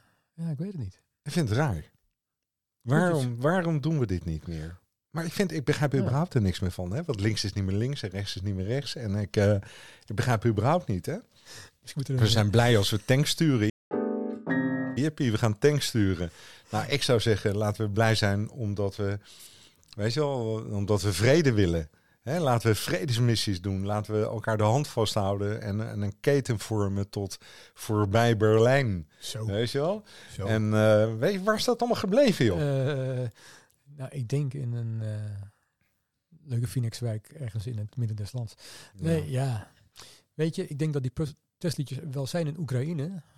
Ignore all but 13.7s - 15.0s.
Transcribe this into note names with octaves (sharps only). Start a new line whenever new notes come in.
A3 B3 D4 G4 G#4
A1 C3 C4 G#6 A#6